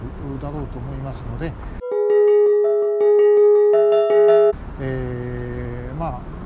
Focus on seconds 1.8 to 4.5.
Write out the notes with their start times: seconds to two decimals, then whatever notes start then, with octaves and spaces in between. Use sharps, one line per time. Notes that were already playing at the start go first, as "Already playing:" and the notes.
Already playing: B4
1.91 G#4
2.10 G#4
2.28 G#4
2.46 G#4
2.64 E5
2.82 G#4
3.01 G#4
3.19 G#4
3.37 G#4
3.55 G#4
3.73 E5
3.92 E5
4.10 G#4
4.28 E5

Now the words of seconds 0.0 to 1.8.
怖だろうと思いますので、